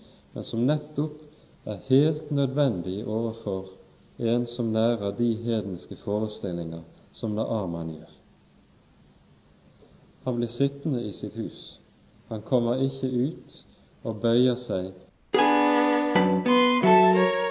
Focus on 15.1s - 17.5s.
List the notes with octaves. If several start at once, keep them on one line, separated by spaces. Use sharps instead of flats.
B3 D4 G#4 G#5
F#2 B4 A5
B3 B4 C6
F#3 A4 E5 A5
A#4 C#5